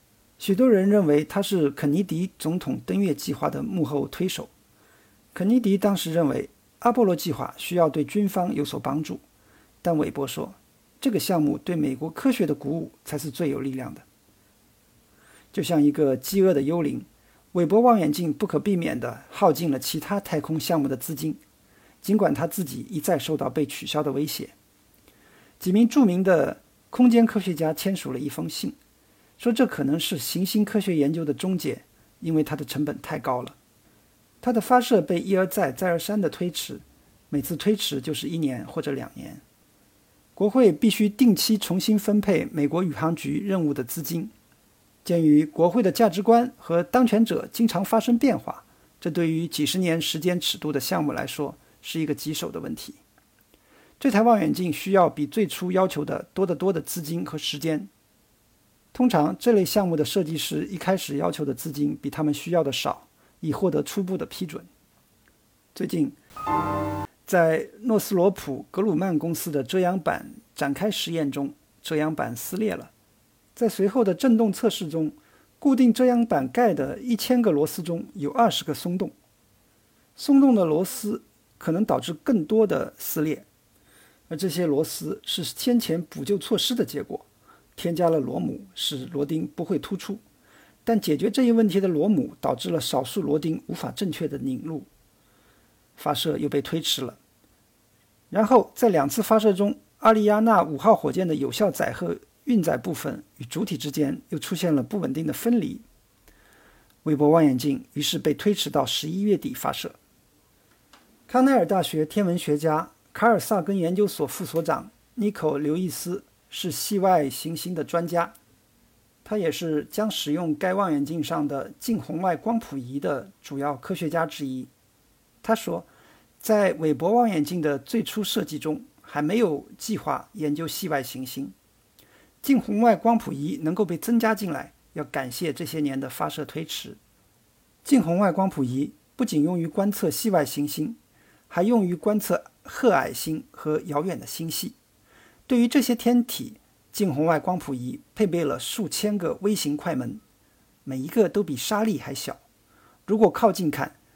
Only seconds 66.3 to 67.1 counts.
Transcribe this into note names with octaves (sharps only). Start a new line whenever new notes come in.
D#6
G2 D#3 G3 A5 C6